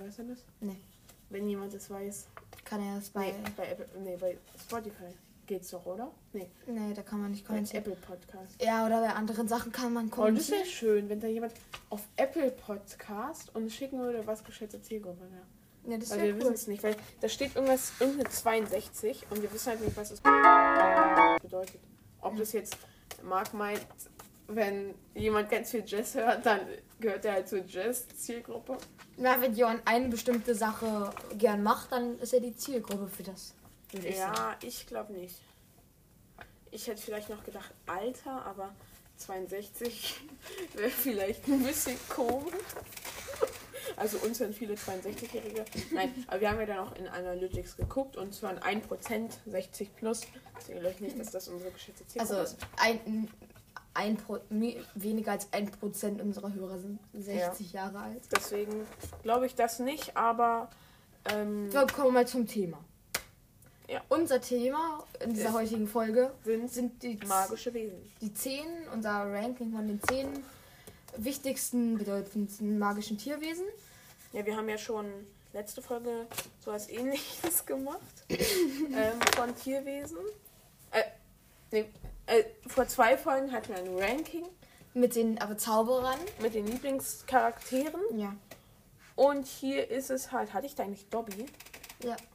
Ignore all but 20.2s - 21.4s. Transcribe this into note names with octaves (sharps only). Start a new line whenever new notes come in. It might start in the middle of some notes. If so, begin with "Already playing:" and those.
C#4 G#4 A#4 C#5
E4 D#5 F5 A5
F#3 E4
D#4 G5
E3 A5 C#6